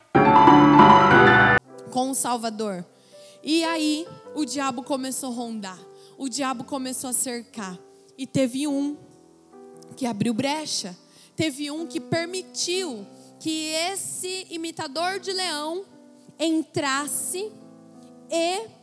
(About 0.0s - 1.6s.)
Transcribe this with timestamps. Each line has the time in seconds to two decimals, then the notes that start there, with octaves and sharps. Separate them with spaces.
0.15 D2 C#3 F#3 G5
0.25 A5
0.36 B5
0.47 D2 D3 F#3 B5
0.73 A5
0.79 G2 F#3 B5
0.90 B5
1.00 E6
1.11 C#2 B2 G3 F#6
1.27 A6